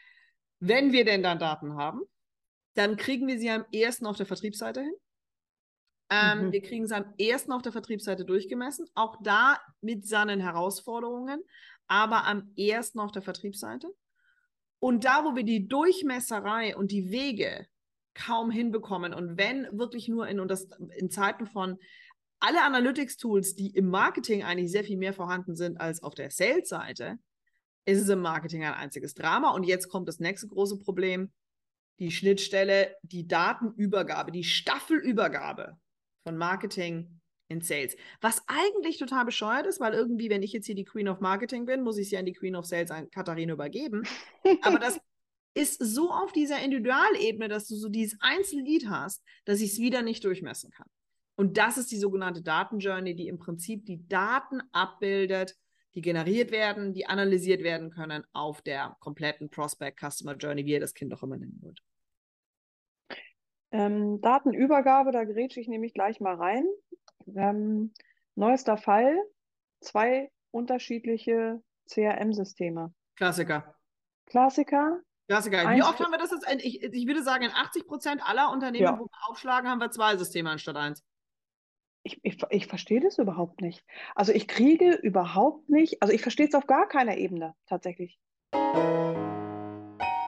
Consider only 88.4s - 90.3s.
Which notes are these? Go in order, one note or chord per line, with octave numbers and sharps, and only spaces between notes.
C#4 D#4 G#4 A#5
E3 E4 A#4 B4 D#5
G#2
F#5 G5 A#5 D#7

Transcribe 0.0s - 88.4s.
Wenn wir denn dann Daten haben, dann kriegen wir sie am ersten auf der Vertriebsseite hin. Ähm, mhm. Wir kriegen es am ersten auf der Vertriebsseite durchgemessen, auch da mit seinen Herausforderungen, aber am ersten auf der Vertriebsseite. Und da, wo wir die Durchmesserei und die Wege kaum hinbekommen und wenn wirklich nur in, und das in Zeiten von alle Analytics-Tools, die im Marketing eigentlich sehr viel mehr vorhanden sind als auf der Sales-Seite, ist es im Marketing ein einziges Drama. Und jetzt kommt das nächste große Problem, die Schnittstelle, die Datenübergabe, die Staffelübergabe von Marketing in Sales. Was eigentlich total bescheuert ist, weil irgendwie, wenn ich jetzt hier die Queen of Marketing bin, muss ich ja an die Queen of Sales an Katharina übergeben. Aber das ist so auf dieser Individualebene, dass du so dieses Einzellied hast, dass ich es wieder nicht durchmessen kann. Und das ist die sogenannte Datenjourney, die im Prinzip die Daten abbildet, die generiert werden, die analysiert werden können auf der kompletten Prospect Customer Journey, wie ihr das Kind auch immer nennen wollt. Ähm, Datenübergabe, da grätsche ich nämlich gleich mal rein. Ähm, neuester Fall, zwei unterschiedliche CRM-Systeme. Klassiker. Klassiker. Klassiker. Wie oft haben wir das jetzt? Ich, ich würde sagen, in 80 Prozent aller Unternehmen, ja. wo wir aufschlagen, haben wir zwei Systeme anstatt eins. Ich, ich, ich verstehe das überhaupt nicht. Also ich kriege überhaupt nicht, also ich verstehe es auf gar keiner Ebene tatsächlich.